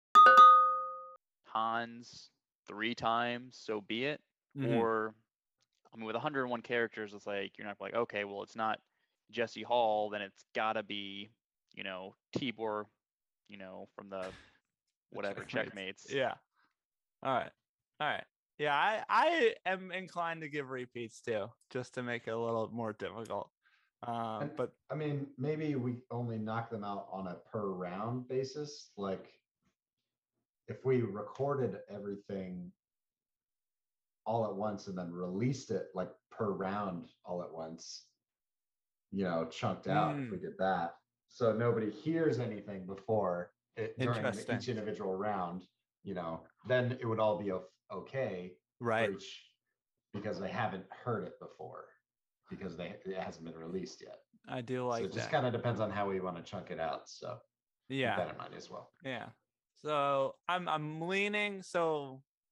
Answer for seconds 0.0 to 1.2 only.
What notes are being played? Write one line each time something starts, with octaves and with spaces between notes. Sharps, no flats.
D#6
C5
D#6